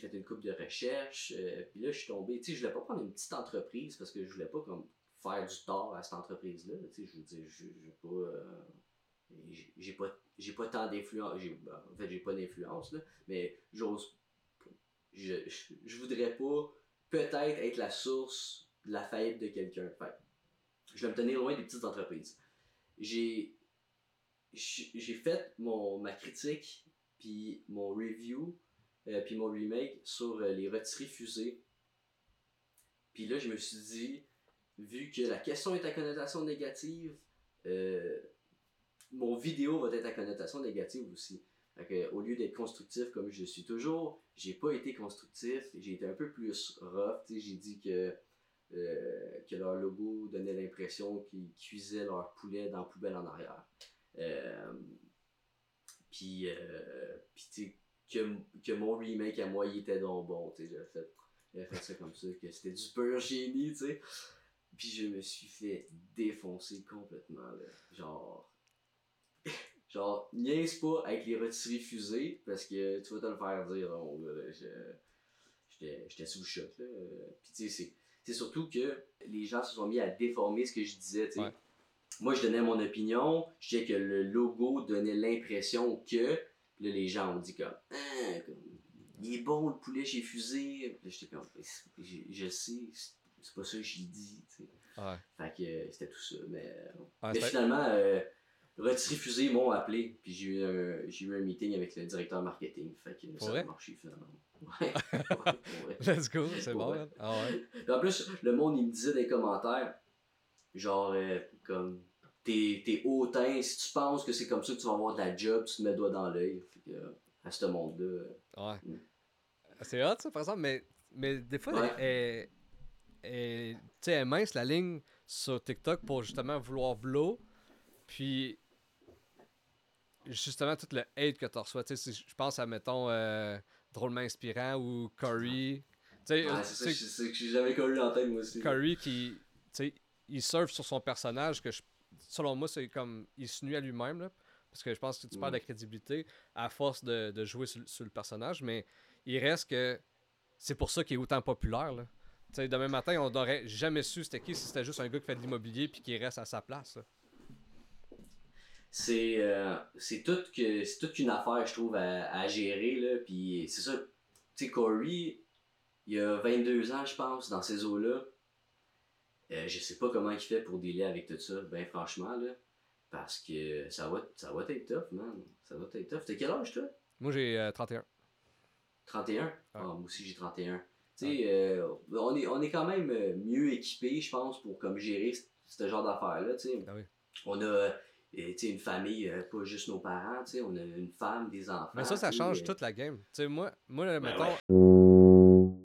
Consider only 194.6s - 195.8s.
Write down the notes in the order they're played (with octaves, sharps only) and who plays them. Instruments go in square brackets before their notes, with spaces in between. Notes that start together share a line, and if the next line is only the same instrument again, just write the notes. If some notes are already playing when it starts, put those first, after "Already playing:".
[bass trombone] F#2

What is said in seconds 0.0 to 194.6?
fait une coupe de recherche. Euh, puis là, je suis tombé. Tu sais, je voulais pas prendre une petite entreprise parce que je voulais pas comme faire du tort à cette entreprise-là. Tu sais, je veux dire, je n'ai pas. j'ai pas, pas tant d'influence. Ben, en fait, j'ai pas d'influence, mais j'ose je, je, voudrais pas peut-être être la source de la faillite de quelqu'un. je vais me tenir loin des petites entreprises. J'ai j'ai fait mon, ma critique, puis mon review, euh, puis mon remake sur euh, les rôtisseries fusées. Puis là, je me suis dit, vu que la question est à connotation négative, euh, mon vidéo va être à connotation négative aussi au lieu d'être constructif comme je suis toujours, j'ai pas été constructif, j'ai été un peu plus rough. J'ai dit que, euh, que leur logo donnait l'impression qu'ils cuisaient leur poulet dans la poubelle en arrière. Euh, puis, euh, que, que mon remake à moi il était donc bon. J'avais fait, fait ça comme ça, que c'était du pur génie. sais Puis je me suis fait défoncer complètement. Genre Genre, niaise pas avec les rôtisseries fusées parce que tu vas te le faire dire. Donc, j'étais sous le choc. Là. Puis tu sais, c'est surtout que les gens se sont mis à déformer ce que je disais. sais Moi, je donnais mon opinion, je disais que le logo donnait l'impression que. Puis là, les gens ont dit comme. Ah, comme il est bon le poulet chez Fusée. Puis j'étais comme. Je, je sais, c'est pas ça que j'ai dit. Ouais. Fait que c'était tout ça. Mais, mais finalement. Euh, Rôtisserie Fusée m'ont appelé, puis j'ai eu, un, j'ai eu un meeting avec le directeur marketing. Fait que ça a marché finalement. Ouais. Let's go, c'est bon. Ah ouais. en plus, le monde, il me disait dans les commentaires, genre, euh, comme, t'es, t'es hautain, si tu penses que c'est comme ça que tu vas avoir de la job, tu te mets le doigt dans l'œil. Fait que, à ce monde-là. Euh, ouais. Hmm. C'est hot, ça, par exemple, mais, mais des fois, elle, elle, elle, elle mince la ligne sur TikTok pour justement vouloir blow. Puis justement tout le hate que tu reçois. Je pense à, mettons, euh, Drôlement Inspirant ou Curry. c'est ça, que j'ai jamais connu en tête, moi aussi. Curry qui, il surfe sur son personnage que, selon moi, c'est comme, il se nuit à lui-même, parce que je pense que tu parles de crédibilité à force de, de jouer sur, le personnage, mais il reste que c'est pour ça qu'il est autant populaire, là. demain matin, on n'aurait jamais su c'était qui si c'était juste un gars qui fait de l'immobilier puis qui reste à sa place c'est euh, c'est tout que c'est toute une affaire je trouve à, gérer là. Puis c'est ça. Tu sais Corey il a 22 ans je pense dans ces eaux là euh, je sais pas comment il fait pour dealer avec tout ça ben franchement là. Parce que ça va ça va être tough man. Ça va être tough. T'as quel âge toi? Moi j'ai 31 31 ah, moi aussi j'ai 31 tu sais euh, on est on est quand même mieux équipé je pense pour comme gérer ce genre d'affaires là tu sais. Ah on a et, une famille, euh, pas juste nos parents, on a une femme, des enfants. Mais ça, ça change euh, toute la game. moi, moi ben mettons,